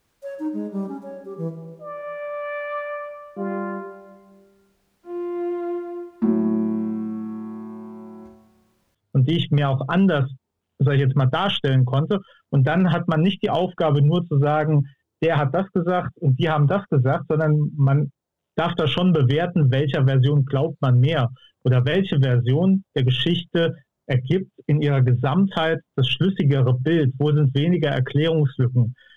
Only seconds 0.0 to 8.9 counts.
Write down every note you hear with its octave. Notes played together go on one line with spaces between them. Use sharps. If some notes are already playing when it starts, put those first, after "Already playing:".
C#5
D#4
G#3
G3
C#4
C#5
G4
E3
D5
G3 F4
F4
A2 F#3